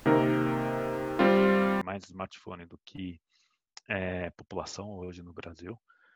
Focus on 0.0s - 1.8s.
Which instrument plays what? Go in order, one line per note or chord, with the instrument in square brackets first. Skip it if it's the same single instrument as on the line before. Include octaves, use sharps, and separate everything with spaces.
[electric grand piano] C3 D#3 A#3 D#4 A#4
G3 C4 F4